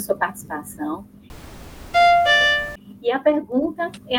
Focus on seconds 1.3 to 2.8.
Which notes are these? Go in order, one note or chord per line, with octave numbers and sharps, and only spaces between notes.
F5
D5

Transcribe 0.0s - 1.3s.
sua participação.